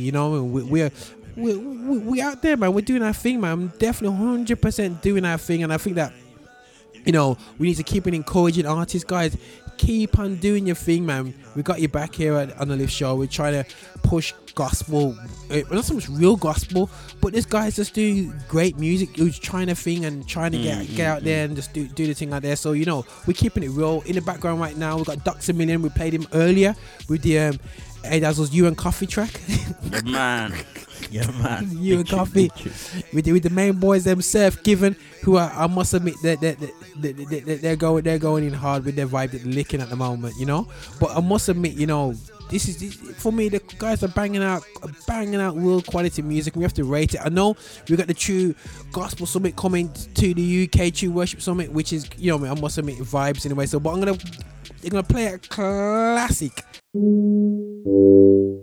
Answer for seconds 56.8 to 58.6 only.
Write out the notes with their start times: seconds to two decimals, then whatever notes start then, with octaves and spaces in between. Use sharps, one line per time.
56.95 G#3
57.86 G2